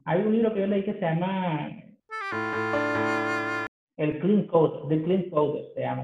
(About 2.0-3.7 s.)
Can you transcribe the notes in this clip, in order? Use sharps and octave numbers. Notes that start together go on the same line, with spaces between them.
A4
G4
A2 F4
A2
D4
A2